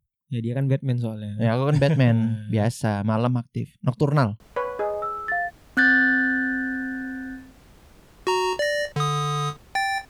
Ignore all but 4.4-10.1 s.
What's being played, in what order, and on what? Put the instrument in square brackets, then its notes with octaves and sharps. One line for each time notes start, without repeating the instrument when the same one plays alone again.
[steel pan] B4 C#5
[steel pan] G#4 [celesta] D#5
[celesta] E6
F5 A6
[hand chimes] C4 F#6 G6 A6
[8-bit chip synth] F#4 A#5
D5 A#6
D3 D#6
G5 A6